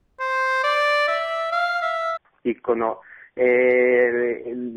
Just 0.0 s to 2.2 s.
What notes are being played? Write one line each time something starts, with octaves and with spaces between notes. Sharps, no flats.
C5
D5
E5
F5
E5